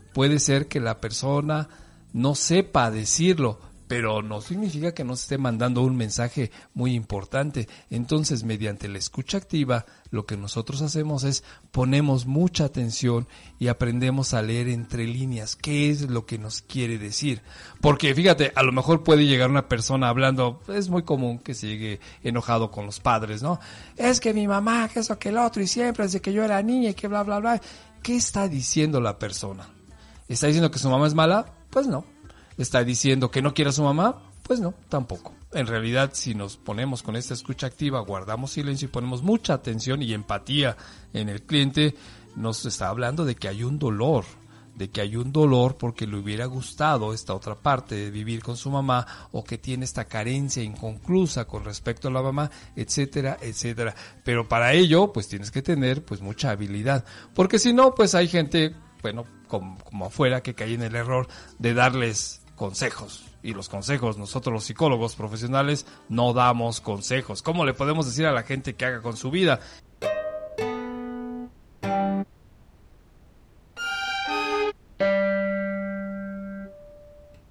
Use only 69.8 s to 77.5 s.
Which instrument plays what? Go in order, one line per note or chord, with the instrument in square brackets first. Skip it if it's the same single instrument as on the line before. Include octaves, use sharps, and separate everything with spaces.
[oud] C5 C#5 D#5
B3 A4
E3 G3 D4
[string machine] G5 [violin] F6
[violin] D4 D#6 [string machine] G#4
[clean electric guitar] G3 [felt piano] D5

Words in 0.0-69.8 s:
Puede ser que la persona no sepa decirlo, pero no significa que nos esté mandando un mensaje muy importante. Entonces, mediante la escucha activa, lo que nosotros hacemos es ponemos mucha atención y aprendemos a leer entre líneas qué es lo que nos quiere decir. Porque fíjate, a lo mejor puede llegar una persona hablando, es muy común que se llegue enojado con los padres, ¿no? Es que mi mamá, que eso, que el otro, y siempre desde que yo era niña y que bla, bla, bla. ¿Qué está diciendo la persona? ¿Está diciendo que su mamá es mala? Pues no está diciendo que no quiere a su mamá? Pues no, tampoco. En realidad, si nos ponemos con esta escucha activa, guardamos silencio y ponemos mucha atención y empatía en el cliente, nos está hablando de que hay un dolor, de que hay un dolor porque le hubiera gustado esta otra parte de vivir con su mamá o que tiene esta carencia inconclusa con respecto a la mamá, etcétera, etcétera. Pero para ello, pues tienes que tener pues mucha habilidad, porque si no, pues hay gente, bueno, como, como afuera que cae en el error de darles consejos. Y los consejos, nosotros los psicólogos profesionales no damos consejos. ¿Cómo le podemos decir a la gente que haga con su vida?